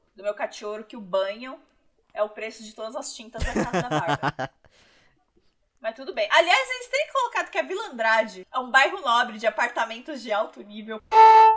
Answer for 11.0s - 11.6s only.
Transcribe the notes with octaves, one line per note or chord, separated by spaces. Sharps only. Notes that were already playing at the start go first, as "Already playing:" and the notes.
A4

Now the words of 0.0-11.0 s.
Do meu cachorro que o banho é o preço de todas as tintas da casa da Bárbara. Mas tudo bem. Aliás, eles têm colocado que a Vila Andrade é um bairro nobre de apartamentos de alto nível.